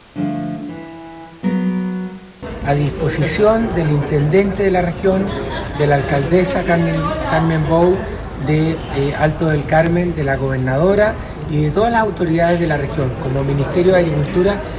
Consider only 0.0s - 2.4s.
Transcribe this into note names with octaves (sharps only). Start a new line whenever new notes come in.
D3 F3 A3
E3
F#3 B3 A#4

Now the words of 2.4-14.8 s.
a disposición del intendente de la región, de la alcaldesa Carmen, Carmen Bou, de eh, Alto del Carmen, de la gobernadora y de todas las autoridades de la región. Como Ministerio de Agricultura